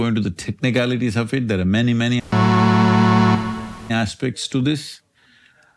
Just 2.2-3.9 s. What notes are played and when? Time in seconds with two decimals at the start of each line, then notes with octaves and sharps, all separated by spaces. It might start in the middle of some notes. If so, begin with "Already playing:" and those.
2.32 A2 F#3